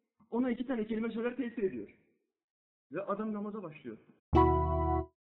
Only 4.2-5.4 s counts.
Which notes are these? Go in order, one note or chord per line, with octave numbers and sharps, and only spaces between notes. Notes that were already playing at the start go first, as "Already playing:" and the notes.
D#2 B2 E4 F#4 B5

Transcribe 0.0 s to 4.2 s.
ona iki tane kelime söyler tesir ediyor. Ve adam namaza başlıyor.